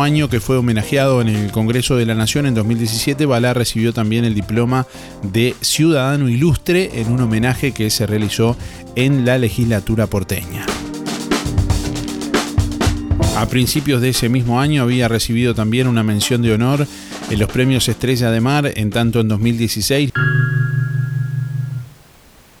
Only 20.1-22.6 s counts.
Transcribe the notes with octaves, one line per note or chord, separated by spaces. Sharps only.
B2 D3 F6 G#6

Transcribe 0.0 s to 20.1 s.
año que fue homenajeado en el Congreso de la Nación en 2017, Balá recibió también el diploma de Ciudadano Ilustre en un homenaje que se realizó en la legislatura porteña. A principios de ese mismo año había recibido también una mención de honor en los premios Estrella de Mar, en tanto en 2016